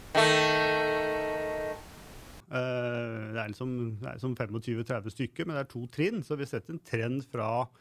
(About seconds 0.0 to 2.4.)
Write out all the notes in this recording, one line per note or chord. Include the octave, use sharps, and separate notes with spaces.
D#3 A3